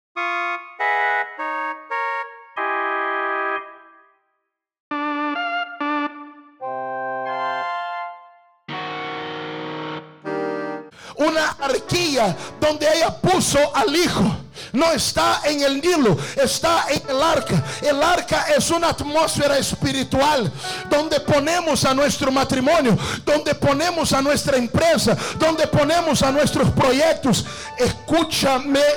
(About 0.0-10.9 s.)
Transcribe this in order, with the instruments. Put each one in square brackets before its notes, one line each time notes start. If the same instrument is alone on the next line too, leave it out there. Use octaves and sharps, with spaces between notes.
[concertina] F4 C#6 D#6
G#4 B4 D#5 E5 F#5
D#4 C#5
A#4 C#5
[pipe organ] E4 G4 D#5 G#5 C6
[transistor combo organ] D4
F5
D4
[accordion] C3 C5 G5
[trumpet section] F5 A5 C6
[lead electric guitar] D#3 F#4
[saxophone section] D#3 G3 A#3 D4 G4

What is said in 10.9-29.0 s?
una arquilla donde ella puso al hijo. No está en el Nilo, está en el arca. El arca es una atmósfera espiritual donde ponemos a nuestro matrimonio, donde ponemos a nuestra empresa, donde ponemos a nuestros proyectos. Escúchame